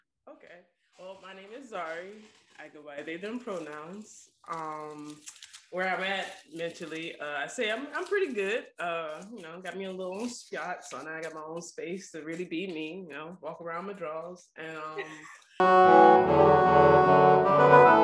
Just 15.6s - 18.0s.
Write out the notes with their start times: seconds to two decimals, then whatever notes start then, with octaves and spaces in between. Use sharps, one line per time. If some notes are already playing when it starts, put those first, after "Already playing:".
Already playing: F#3 F#4
15.83 A2 E3
16.23 E2 D3 F#3
16.38 G4
16.44 F#3 F#4
16.63 E2 D3 F#3
17.04 F#2 D3 F#3
17.45 F#2 D3 F#3 G3 G4
17.58 B3 B4
17.71 B3 B4
17.85 E3 A3 A4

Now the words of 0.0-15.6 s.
Okay. Well, my name is Zari. I go by they them pronouns. Um, where I'm at mentally, uh, I say I'm I'm pretty good. Uh, you know, got me a little spot, so now I got my own space to really be me. You know, walk around my drawers and um.